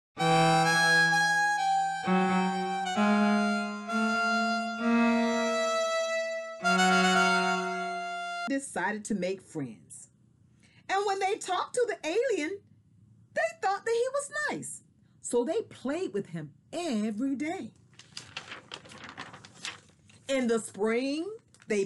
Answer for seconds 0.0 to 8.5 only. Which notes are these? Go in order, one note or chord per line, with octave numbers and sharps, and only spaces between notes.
E3 G5
G#5
G#5
G5
F#3 G5
F#5
G#3 F5
A3 F5
A#3 E5
F#3 F5
F#5
F5
F#5
F5
F5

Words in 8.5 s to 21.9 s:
decided to make friends. And when they talked to the alien, they thought that he was nice. So they played with him every day. In the spring, they